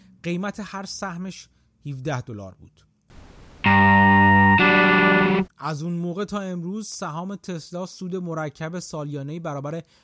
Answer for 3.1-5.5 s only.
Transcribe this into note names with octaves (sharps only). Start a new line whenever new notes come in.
G2 A#5
F#3 G3 D4